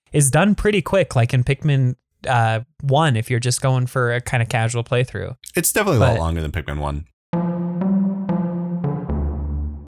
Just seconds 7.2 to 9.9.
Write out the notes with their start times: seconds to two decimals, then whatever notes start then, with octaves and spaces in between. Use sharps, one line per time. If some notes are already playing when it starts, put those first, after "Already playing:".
7.33 F3
7.81 G3
8.29 F3
8.84 D3
9.09 D2